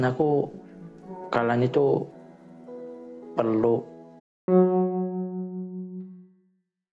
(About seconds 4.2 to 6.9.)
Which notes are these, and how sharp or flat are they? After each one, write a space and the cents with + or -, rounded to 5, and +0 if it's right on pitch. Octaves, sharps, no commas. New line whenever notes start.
F#3 -15